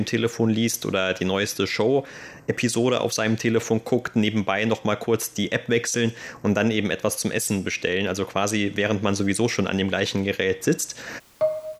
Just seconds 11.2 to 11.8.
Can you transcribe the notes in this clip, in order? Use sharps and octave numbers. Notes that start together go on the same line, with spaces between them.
D#5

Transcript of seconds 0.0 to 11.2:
Telefon liest oder die neueste Show-Episode auf seinem Telefon guckt, nebenbei nochmal kurz die App wechseln und dann eben etwas zum Essen bestellen. Also quasi während man sowieso schon an dem gleichen Gerät sitzt.